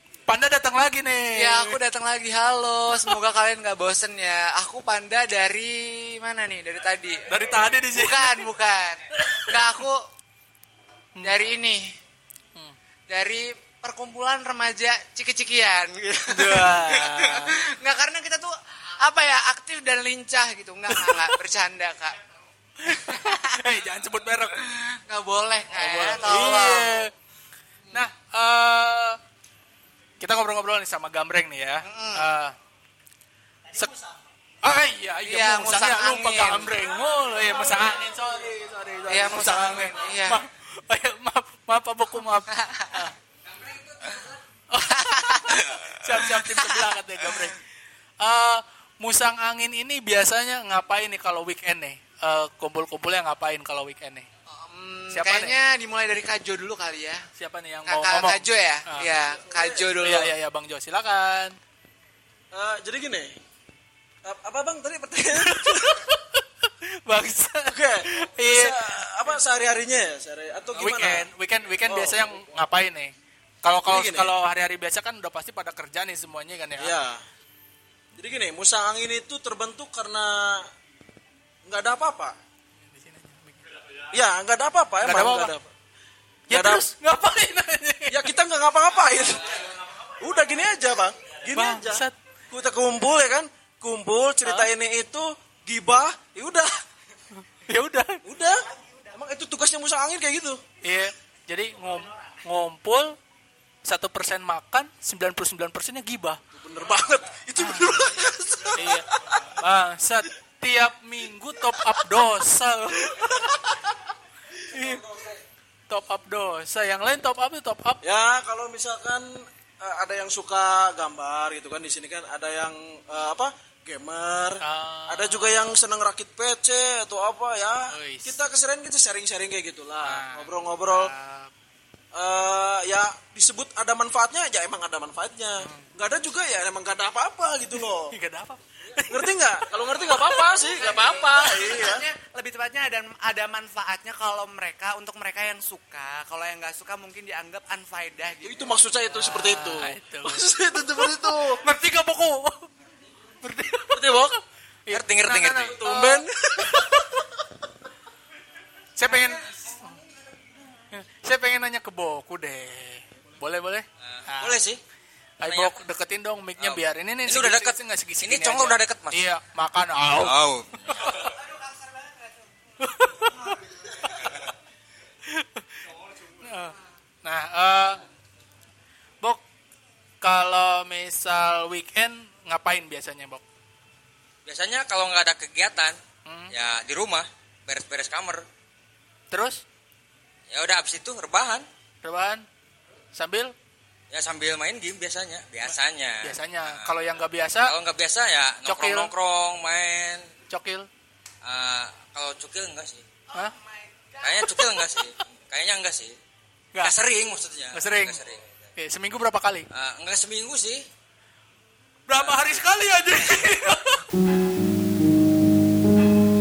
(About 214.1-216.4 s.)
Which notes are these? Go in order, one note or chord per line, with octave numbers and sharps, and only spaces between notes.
F#3
G#2
D#3
G#2
G#3